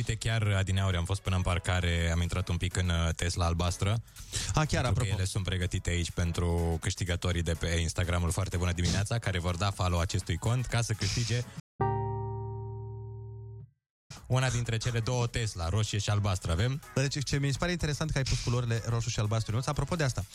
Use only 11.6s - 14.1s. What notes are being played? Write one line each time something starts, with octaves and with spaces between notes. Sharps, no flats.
C#2 A2 G4 A#5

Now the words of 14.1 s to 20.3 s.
una dintre cele două Tesla, roșie și albastră. Avem? Deci ce mi se pare interesant că ai pus culorile roșu și albastru. Ionuț. Apropo de asta.